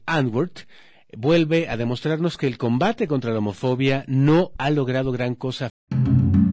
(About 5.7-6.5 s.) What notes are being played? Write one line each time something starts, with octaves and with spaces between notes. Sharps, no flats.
C3
F#2
F#2
F#3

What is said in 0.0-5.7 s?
Antwoord vuelve a demostrarnos que el combate contra la homofobia no ha logrado gran cosa